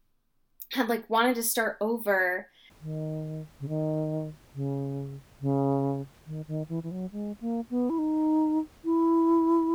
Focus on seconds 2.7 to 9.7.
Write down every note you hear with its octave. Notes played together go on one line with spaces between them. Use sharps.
D#3
C#3
D#3
C#3
C#3
D#3
D#3
E3
E3
F#3
G#3
A#3
B3
E4
D#4
E4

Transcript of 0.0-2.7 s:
had like wanted to start over